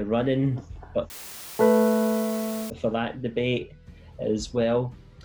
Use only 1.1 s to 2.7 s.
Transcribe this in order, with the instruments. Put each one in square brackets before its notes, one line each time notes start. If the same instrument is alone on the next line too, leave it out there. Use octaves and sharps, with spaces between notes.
[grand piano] A3 B4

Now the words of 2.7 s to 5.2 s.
for that debate. as well.